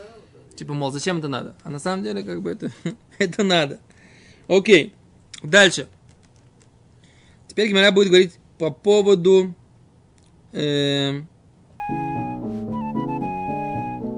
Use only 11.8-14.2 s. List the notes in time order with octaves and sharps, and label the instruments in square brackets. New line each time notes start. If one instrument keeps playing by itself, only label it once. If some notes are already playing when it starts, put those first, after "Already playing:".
Already playing: [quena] G#5
[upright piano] C#3 E3
B1
A2 G#3
[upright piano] D2 [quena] B5
[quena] A5
[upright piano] C#3 E3 B3 [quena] B5
[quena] A5
[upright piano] F#2 [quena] G#5
[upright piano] D3 G#3
B1
B2 A3